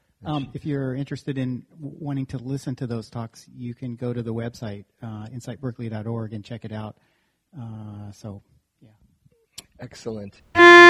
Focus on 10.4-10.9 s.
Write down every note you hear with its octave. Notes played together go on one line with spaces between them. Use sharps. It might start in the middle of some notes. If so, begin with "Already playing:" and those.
F4